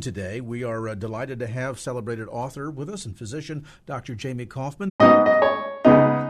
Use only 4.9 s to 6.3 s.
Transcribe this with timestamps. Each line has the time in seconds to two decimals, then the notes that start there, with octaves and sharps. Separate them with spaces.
5.00 G#2 F#3 B3 D#4 D#5
5.26 D#5
5.42 C#5
5.85 C#3 G#3 B3 D#4